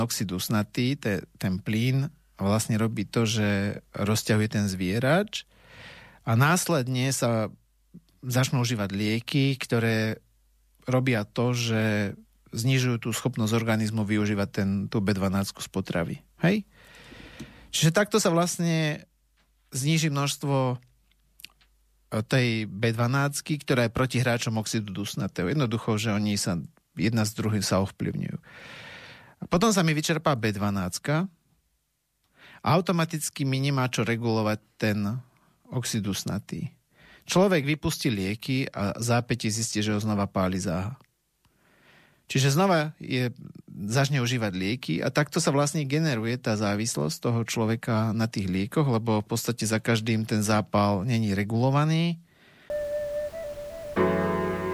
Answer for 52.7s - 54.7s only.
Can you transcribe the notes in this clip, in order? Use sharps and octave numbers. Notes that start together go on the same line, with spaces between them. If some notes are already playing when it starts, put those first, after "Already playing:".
Already playing: D5
E5
D5
D5
E5
D5
F#2 E3 A3 C#5
G#4
G#4
F#4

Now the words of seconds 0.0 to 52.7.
oxid usnatý, te, ten plyn vlastne robí to, že rozťahuje ten zvierač a následne sa začnú užívať lieky, ktoré robia to, že znižujú tú schopnosť organizmu využívať ten, tú B12 z potravy. Hej? Čiže takto sa vlastne zniží množstvo e, tej B12, ktorá je proti hráčom oxidu dusnatého. Jednoducho, že oni sa jedna z druhým sa ovplyvňujú. A potom sa mi vyčerpá B12 a automaticky mi nemá čo regulovať ten oxid usnatý. Človek vypustí lieky a zápäti zistí, že ho znova páli záha. Čiže znova je, začne užívať lieky a takto sa vlastne generuje tá závislosť toho človeka na tých liekoch, lebo v podstate za každým ten zápal není regulovaný.